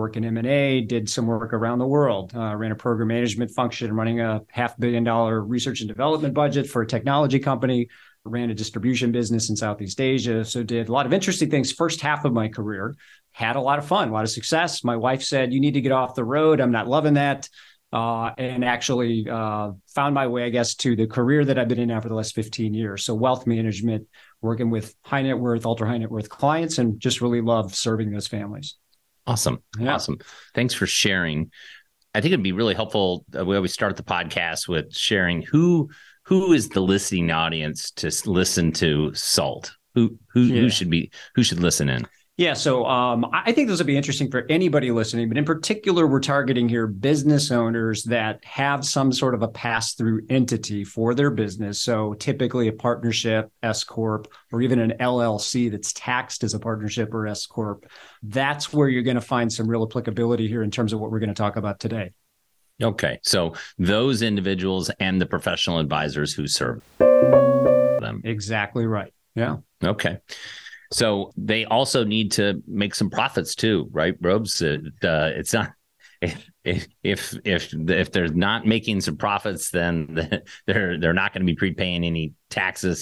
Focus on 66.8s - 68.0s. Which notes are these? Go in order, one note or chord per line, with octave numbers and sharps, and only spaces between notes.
B3 C5 D5
C3
C#5
B3
C3 C5 D5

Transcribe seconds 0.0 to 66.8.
work in M and A. Did some work around the world. Uh, ran a program management function, running a half billion dollar research and development budget for a technology company. Ran a distribution business in Southeast Asia. So did a lot of interesting things. First half of my career, had a lot of fun, a lot of success. My wife said, "You need to get off the road. I'm not loving that." Uh, and actually uh, found my way, I guess, to the career that I've been in now for the last 15 years. So wealth management, working with high net worth, ultra high net worth clients, and just really love serving those families. Awesome. Yeah. Awesome. Thanks for sharing. I think it'd be really helpful. Uh, we always start the podcast with sharing who who is the listening audience to listen to Salt. Who who yeah. who should be who should listen in? Yeah, so um, I think this will be interesting for anybody listening, but in particular, we're targeting here business owners that have some sort of a pass through entity for their business. So typically a partnership, S Corp, or even an LLC that's taxed as a partnership or S Corp. That's where you're going to find some real applicability here in terms of what we're going to talk about today. Okay. So those individuals and the professional advisors who serve